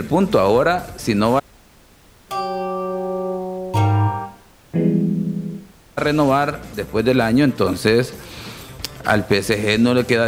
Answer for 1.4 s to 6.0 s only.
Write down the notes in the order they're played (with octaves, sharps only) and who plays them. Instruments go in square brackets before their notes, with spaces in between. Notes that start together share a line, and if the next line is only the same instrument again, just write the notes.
[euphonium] F#3 [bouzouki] G4
[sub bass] G#2 [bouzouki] G3 A#3 A#5
[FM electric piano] E3 F3 G3 G#3 B3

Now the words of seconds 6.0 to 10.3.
a renovar después del año, entonces al PSG no le queda